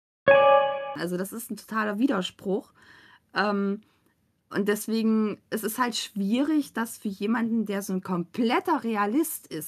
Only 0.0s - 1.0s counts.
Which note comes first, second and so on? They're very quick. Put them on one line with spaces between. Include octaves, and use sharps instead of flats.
C#5 G#5 D5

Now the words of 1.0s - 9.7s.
Also das ist ein totaler Widerspruch. Ähm, und deswegen es ist halt schwierig, dass für jemanden, der so ein kompletter Realist ist,